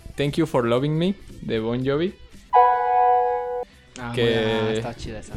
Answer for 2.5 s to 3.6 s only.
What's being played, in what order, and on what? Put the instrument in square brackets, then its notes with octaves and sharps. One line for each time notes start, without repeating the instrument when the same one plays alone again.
[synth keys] B4 F#5 G#5 B5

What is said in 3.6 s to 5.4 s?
Ah, que ah, está chida esa.